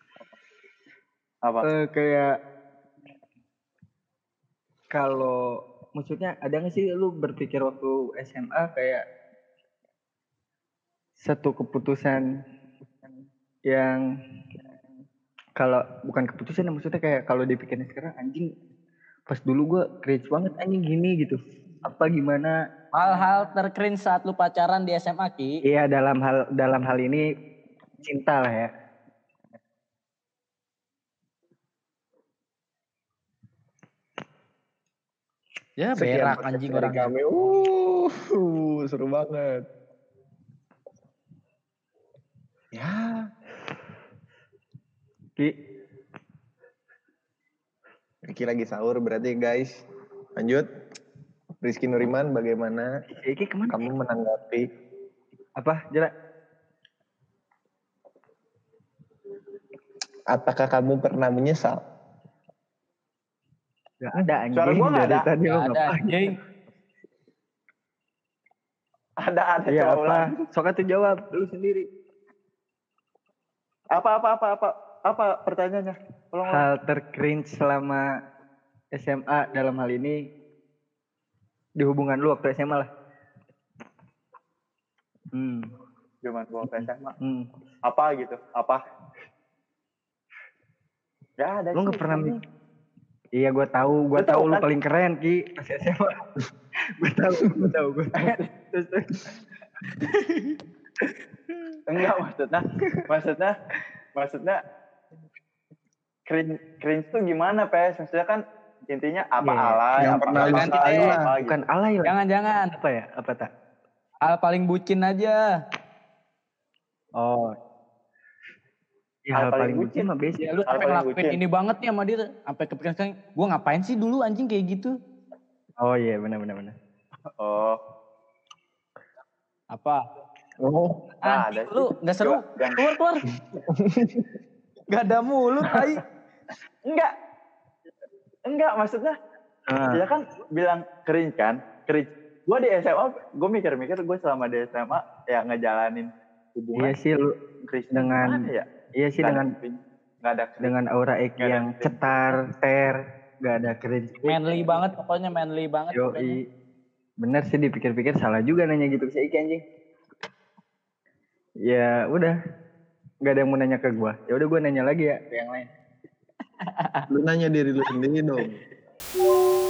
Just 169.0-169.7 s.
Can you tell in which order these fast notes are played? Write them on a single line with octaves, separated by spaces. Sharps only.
F#4 G5 D5 C6 F#5